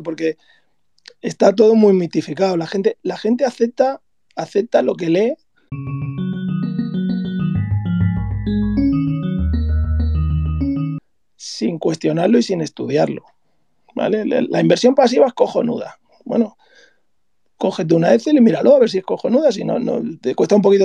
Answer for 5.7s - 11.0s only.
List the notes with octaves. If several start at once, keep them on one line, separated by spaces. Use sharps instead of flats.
C#3
C#3
C#3
F#3
F#3
D#3
A#3
A#3
F#3
A#3
F#3
D#3
G#2
G#2
F3
G#2
A#1
G#2
G#3
A#1
C#4
D#3
D#3
F#3
D#2
A#3
D#2
D#2
A#3
D#3
D#3
D#3
C#4
D#3